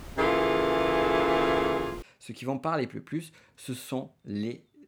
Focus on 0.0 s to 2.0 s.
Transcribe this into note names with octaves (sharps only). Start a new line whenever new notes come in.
C#3 E3 A#3 F4 G#4 A4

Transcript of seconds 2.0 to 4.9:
ceux qui vont parler le plus, ce sont les